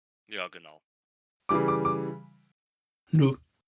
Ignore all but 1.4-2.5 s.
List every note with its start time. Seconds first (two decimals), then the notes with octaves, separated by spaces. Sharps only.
1.49 C#3 E3 G3 D6
1.68 D6
1.85 D6